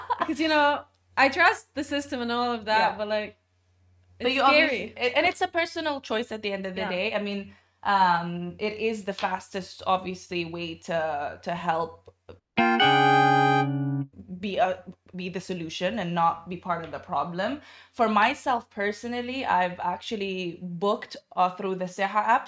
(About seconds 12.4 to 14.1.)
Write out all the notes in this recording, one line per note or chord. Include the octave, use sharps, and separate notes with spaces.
A#3 F4 G5
C#3 D4 G#4 F#5 G5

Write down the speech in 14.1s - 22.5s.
be a be the solution and not be part of the problem. For myself personally, I've actually booked uh, through the Seha app.